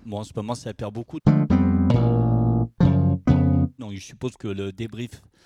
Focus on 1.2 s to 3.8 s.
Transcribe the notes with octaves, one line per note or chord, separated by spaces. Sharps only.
D3 F3 G#3 A3
F2 G3 B3 C4
A1 A#2
F#2 C#3 F3
F2 C#3 B3